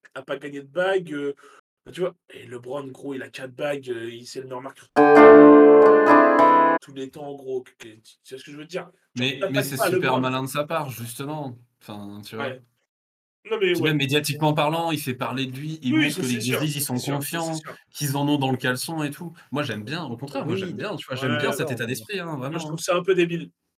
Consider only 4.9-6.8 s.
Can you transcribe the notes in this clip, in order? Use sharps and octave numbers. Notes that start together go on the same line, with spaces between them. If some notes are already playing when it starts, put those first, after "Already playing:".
D3 G5 G#5
A3 D4 F4 C5
G#3 D4
C4 D4 E4 G#4
E3